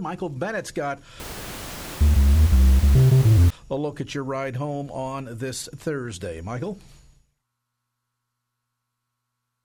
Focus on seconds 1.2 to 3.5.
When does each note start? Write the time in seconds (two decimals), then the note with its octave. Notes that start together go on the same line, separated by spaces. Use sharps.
2.01 D2
2.16 C#2
2.35 D#2
2.52 C2
2.83 C#2
2.95 C3
3.11 C3
3.25 A2
3.37 F2